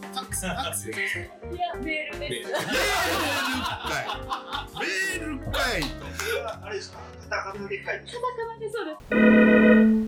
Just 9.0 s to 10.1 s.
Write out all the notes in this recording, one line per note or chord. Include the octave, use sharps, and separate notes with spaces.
D1 A3 B4 D#5